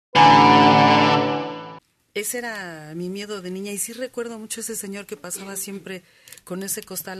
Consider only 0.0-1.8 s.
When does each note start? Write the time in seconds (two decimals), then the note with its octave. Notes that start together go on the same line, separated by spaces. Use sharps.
0.16 A1 D3 B4 G#5 A#5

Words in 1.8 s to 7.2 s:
Ese era mi miedo de niña. Y sí recuerdo mucho ese señor que pasaba siempre con ese costal